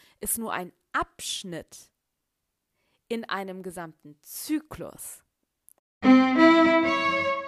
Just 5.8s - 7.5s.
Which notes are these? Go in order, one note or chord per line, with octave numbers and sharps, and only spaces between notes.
C4
E4
C#5